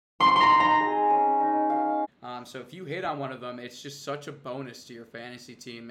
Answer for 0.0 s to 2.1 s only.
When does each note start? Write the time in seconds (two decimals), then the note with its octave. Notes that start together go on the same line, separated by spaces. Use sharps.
0.20 C4 C6
0.36 A#5 C6
0.50 D#4
0.60 A#5
0.80 G#4
1.10 C#4
1.40 D#4
1.70 F5